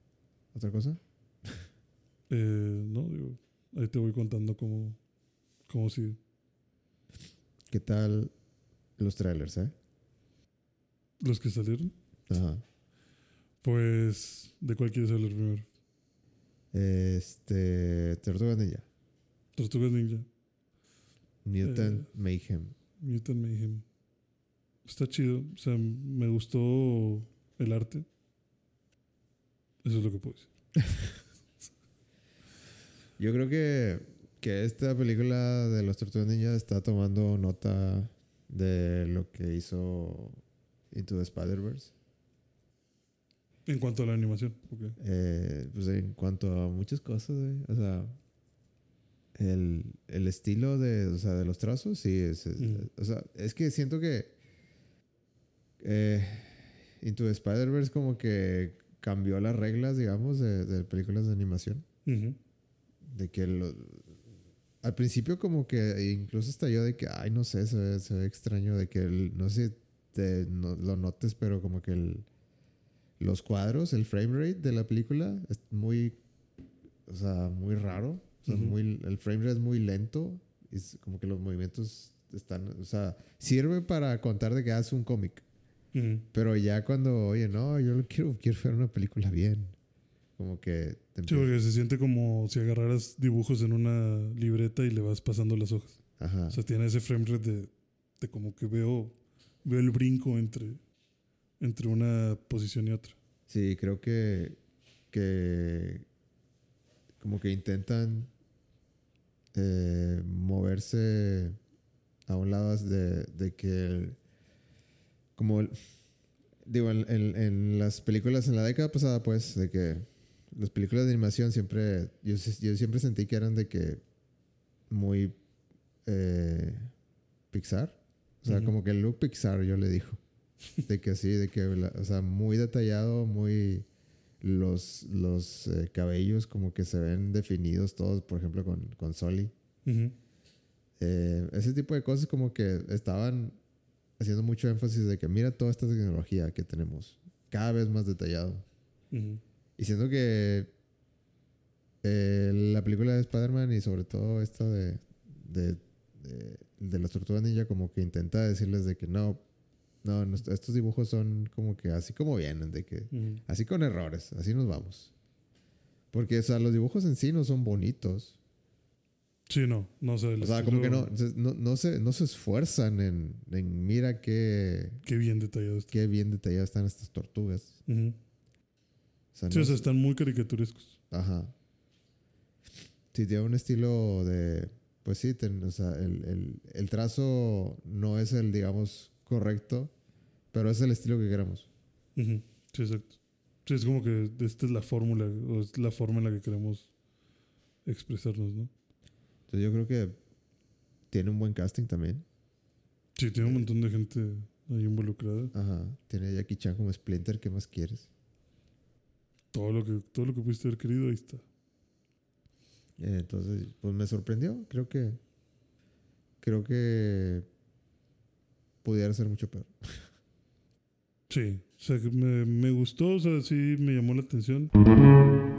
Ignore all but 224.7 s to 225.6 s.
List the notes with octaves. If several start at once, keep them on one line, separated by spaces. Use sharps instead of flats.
G#2
A2
C#3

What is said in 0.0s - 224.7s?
¿Otra cosa? Eh, no, digo, ahí te voy contando cómo, cómo sigue. ¿Qué tal los trailers, eh? Los que salieron, Ajá. pues, ¿de cuál quieres hablar primero? Este. Tortugas Ninja. Tortugas Ninja, Mutant Mayhem. Mutant Mayhem. Está chido, o sea, me gustó el arte. Eso es lo que puedo decir. Yo creo que, que esta película de los Tortugas Ninja está tomando nota de lo que hizo Into the Spider-Verse. En cuanto a la animación, ok. Eh, pues en cuanto a muchas cosas, güey. O sea, el, el estilo de, o sea, de los trazos, sí. Es, es- Mm. O sea, es que siento que eh, Into the Spider-Verse como que cambió las reglas, digamos, de, de películas de animación. De que lo- al principio como que incluso hasta yo de que, ay, no sé, se ve, se ve extraño de que, el- no sé te, no- lo notes, pero como que el, los cuadros, el frame rate de la película es muy, o sea, muy raro. O sea, muy, el frame rate es muy lento. y Es como que los movimientos están, o sea, sirve para contar de que hace un cómic. Pero ya cuando, oye, no, yo lo quiero, quiero ver una película bien. Como que te Sí, porque se siente como si agarraras dibujos en una libreta y le vas pasando las hojas. Ajá. O sea, tiene ese frame rate de, de como que veo, veo el brinco entre, entre una posición y otra. Sí, creo que, que como que intentan eh, moverse a un lado de, de que el- como el- digo en, en- en las películas en la década pasada pues de que las películas de animación siempre yo, yo siempre sentí que eran de que muy eh, Pixar. O sea como que el look Pixar yo le digo de que sí, de que, o sea, muy detallado, muy. Los, los eh, cabellos como que se ven definidos todos, por ejemplo, con, con Soli. Eh, ese tipo de cosas como que estaban. haciendo mucho énfasis de que mira toda esta tecnología que tenemos, cada vez más detallado. Ujú. Y siento que eh, la película de Spider-Man y sobre todo esta de, de, de, de las tortugas ninja como que intenta decirles de que no, no, no, estos dibujos son como que así como vienen, de que así con errores, así nos vamos. Porque, o sea, los dibujos en sí no son bonitos. Sí, no. No sé. O sea, como que no, no, no, se, no se esfuerzan en, en mira qué, Qué bien detallado está. qué bien detalladas están estas tortugas. O sea, Sí, no o sea, es- están muy caricaturescos. Ajá. Sí, tiene un estilo de. Pues sí, ten- o sea, el, el- el trazo no es el, digamos, correcto, pero es el estilo que queremos. Ujú. Sí, exacto. Sí, es como que esta es la fórmula, o es la forma en la que queremos expresarnos, ¿no? Entonces yo creo que tiene un buen casting también. Sí, tiene un montón de gente ahí involucrada. Ajá. Tiene a Jackie Chan como Splinter, ¿qué más quieres? Todo lo que, todo lo que pudiste haber querido, ahí está. Eh, Entonces, pues me sorprendió. Creo que. Creo que. Pudiera ser mucho peor. Sí, o sea, que me, me gustó, o sea, sí me llamó la atención.